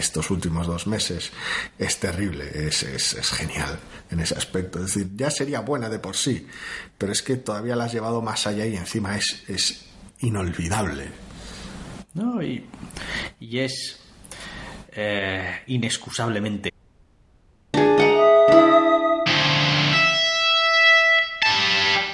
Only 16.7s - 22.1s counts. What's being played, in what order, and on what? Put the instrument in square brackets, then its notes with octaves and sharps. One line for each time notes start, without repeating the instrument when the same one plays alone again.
[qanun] D4 G#4
D#5 F#5 A#5
[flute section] E5 D#6
[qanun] D4 E4
[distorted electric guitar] D2 F3
E5
G3 A5